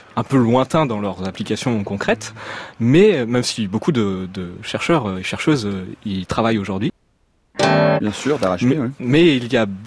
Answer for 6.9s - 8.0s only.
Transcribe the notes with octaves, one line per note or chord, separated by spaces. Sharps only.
G2 D#3 G3 A3 B3 C#4 C#5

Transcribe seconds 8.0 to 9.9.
Bien sûr, Mais, mais il y a